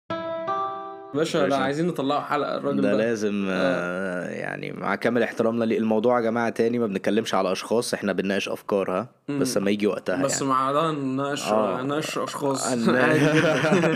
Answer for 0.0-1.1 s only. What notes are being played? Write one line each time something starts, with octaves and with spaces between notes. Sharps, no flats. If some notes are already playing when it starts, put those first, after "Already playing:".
E4
G4